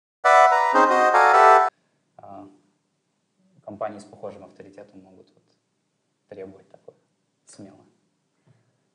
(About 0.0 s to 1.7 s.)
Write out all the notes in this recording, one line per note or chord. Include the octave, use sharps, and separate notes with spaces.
B4 D5 E5 F#5
B4 A#5
C4 C#4 D#4 G#4 C5
F#4 C5 D#5
F#4 A4 D5 F5 G#5 A#5
G4 A4 B4 E5 F#5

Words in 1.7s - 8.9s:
а, компании с похожим авторитетом могут вот, требовать такое смело.